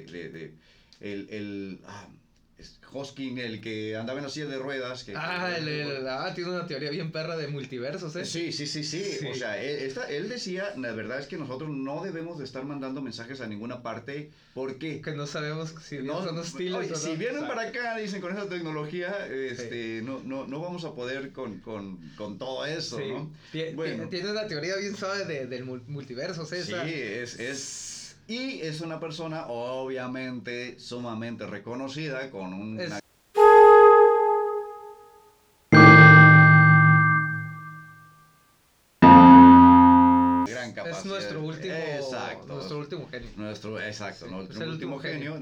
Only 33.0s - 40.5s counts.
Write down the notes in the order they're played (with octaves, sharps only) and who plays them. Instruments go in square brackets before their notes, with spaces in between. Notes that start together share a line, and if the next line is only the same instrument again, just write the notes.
[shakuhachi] G#4 [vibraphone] A#4 G#5 A5
[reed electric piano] A2 D#3 G5 [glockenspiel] D6 G6 C7
[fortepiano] F2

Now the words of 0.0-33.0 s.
de, de, el, ah, Hoskin, el que andaba en la silla de ruedas. Que, ah, ah, tiene una teoría bien perra de multiversos, ¿eh? Sí, sí, sí, sí. O sea, él, él, decía, la verdad es que nosotros no debemos de estar mandando mensajes a ninguna parte porque... Que no sabemos si no, son hostiles Si vienen para acá, dicen, con esa tecnología, este, no, no, no vamos a poder con, con, con todo eso, ¿no? bueno. Tiene una teoría bien suave de, del multiverso, ¿sí? Sí, es... es y es una persona obviamente sumamente reconocida con una